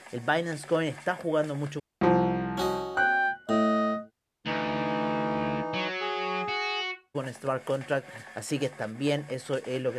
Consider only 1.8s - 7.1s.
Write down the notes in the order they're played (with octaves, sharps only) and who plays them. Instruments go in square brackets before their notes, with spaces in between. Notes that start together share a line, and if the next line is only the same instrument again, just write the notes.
[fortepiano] C2 F3
[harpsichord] C#4 F#4 D#5
[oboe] G5 [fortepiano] F#6
[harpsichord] A2 [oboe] D#5
[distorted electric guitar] D2 [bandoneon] E3 D#4
[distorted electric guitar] F#3
[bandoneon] G#4
[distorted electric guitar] F#4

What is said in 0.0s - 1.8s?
el Binance Coin está jugando mucho